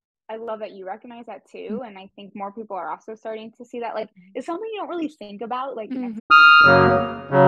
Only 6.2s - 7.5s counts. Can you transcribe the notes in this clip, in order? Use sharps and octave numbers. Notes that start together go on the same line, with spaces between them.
D#6 F6
F#2 C#3 F#3 A#3
C#3 F#3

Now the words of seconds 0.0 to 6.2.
I love that you recognize that too. Mm-hmm. And I think more people are also starting to see that. Like it's something you don't really think about like mm-hmm.